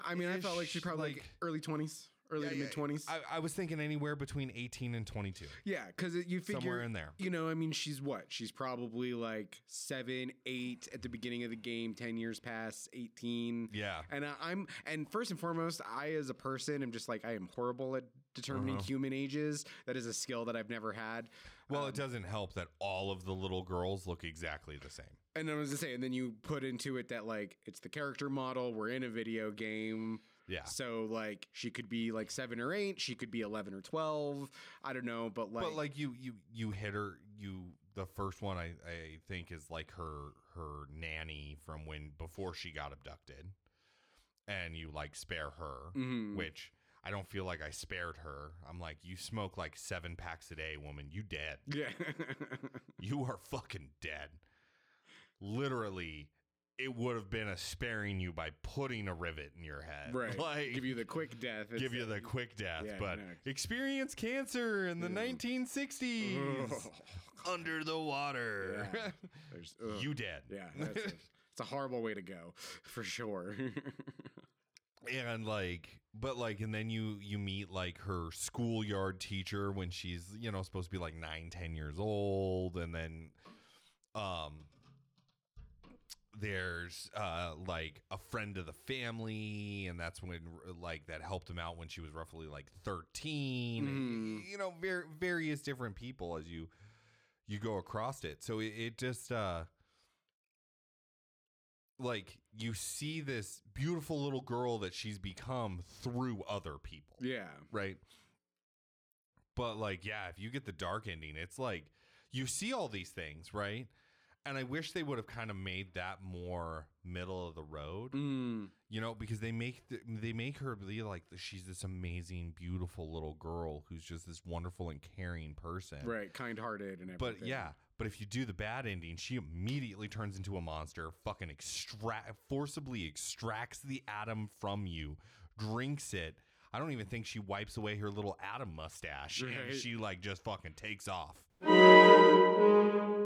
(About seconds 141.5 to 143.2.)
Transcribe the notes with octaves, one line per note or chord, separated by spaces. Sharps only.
F#3 G#3 D#4 G#4 A#4 B5
G#3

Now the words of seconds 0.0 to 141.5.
I mean, I felt like Ish, probably like, like- early 20s, early to mid 20s. I, I was thinking anywhere between 18 and 22. Yeah, because you figure Somewhere in there. You know, I mean, she's what? She's probably like seven, eight at the beginning of the game. Ten years past eighteen. Yeah. And I, I'm, and first and foremost, I as a person am just like I am horrible at determining Uh-huh. human ages. That is a skill that I've never had. Well, it doesn't help that all of the little girls look exactly the same. And I was to say, and then you put into it that like it's the character model. We're in a video game. Yeah. So like she could be like seven or eight. She could be eleven or twelve. I don't know, but like, but like you you you hit her you the first one I, I think is like her her nanny from when before she got abducted, and you like spare her, Mhm. which I don't feel like I spared her. I'm like, you smoke like seven packs a day, woman. You dead. Yeah. You are fucking dead. Literally, it would have been a sparing you by putting a rivet in your head. right. Like give you the quick death. give you instead the quick death, Yeah, but no. experience cancer in the 1960s of- under the water. Yeah. You dead. Yeah, that's a, it's a horrible way to go for sure. and like but like and then you you meet like her schoolyard teacher when she's you know supposed to be like nine ten years old and then um there's uh like a friend of the family and that's when like that helped him out when she was roughly like 13 Mhm. you know ver- various different people as you you go across it. So it, it just uh like you see this beautiful little girl that she's become through other people. Yeah, right? But like yeah if you get the dark ending it's like you see all these things right and i wish they would have kind of made that more middle of the road mm, you know because they make the, they make her be like she's this amazing beautiful little girl who's just this wonderful and caring person right, kind-hearted and everything. but yeah, but if you do the bad ending, she immediately turns into a monster, fucking extract forcibly extracts the Adam from you, drinks it. I don't even think she wipes away her little Adam mustache and she like just fucking takes off.